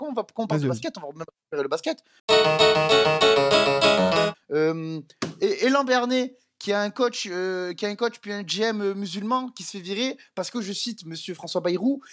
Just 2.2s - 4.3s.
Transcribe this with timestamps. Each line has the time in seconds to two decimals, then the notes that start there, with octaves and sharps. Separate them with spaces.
2.29 A3 D#4 F#4
2.45 D#3
2.59 A3 D#4 F#4
2.75 D#3
2.89 A3 C#4 F#4
3.05 D#3
3.21 A3 C#4 F#4
3.36 C#3
3.51 G#3 C#4 E4
3.66 C#3
3.82 G#3 C#4 E4
3.98 F#2
4.12 E3 G#3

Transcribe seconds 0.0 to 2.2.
quand on va, quand on parle de basket, on va remettre le basket.